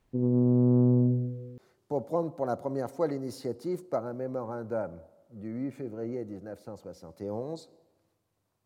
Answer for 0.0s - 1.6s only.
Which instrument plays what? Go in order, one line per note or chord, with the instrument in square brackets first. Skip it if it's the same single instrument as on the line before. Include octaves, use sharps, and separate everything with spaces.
[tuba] B2